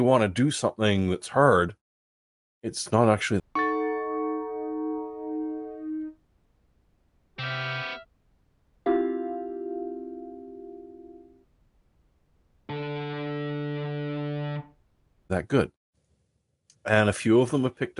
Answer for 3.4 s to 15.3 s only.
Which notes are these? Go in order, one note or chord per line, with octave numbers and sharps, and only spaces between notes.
D#4 A4 F#5 C#6 A6
C3 B3 C4 G4 E5 F6
C4 E4 F4 G4 F5
D3 A4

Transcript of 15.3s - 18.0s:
that good. And a few of them have picked